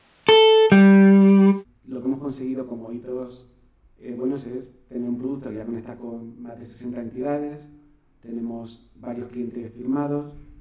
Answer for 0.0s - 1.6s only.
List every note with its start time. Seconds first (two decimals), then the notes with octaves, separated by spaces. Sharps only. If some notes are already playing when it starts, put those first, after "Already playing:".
0.29 A4
0.72 G3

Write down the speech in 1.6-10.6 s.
lo que hemos conseguido como hitos buenos es tener un producto que ya conecta con más de 60 entidades, tenemos varios clientes firmados,